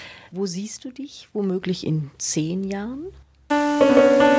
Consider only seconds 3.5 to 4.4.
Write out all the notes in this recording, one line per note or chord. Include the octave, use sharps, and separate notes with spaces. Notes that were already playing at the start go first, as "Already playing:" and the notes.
Already playing: D4
C#4
B3
C#4
D4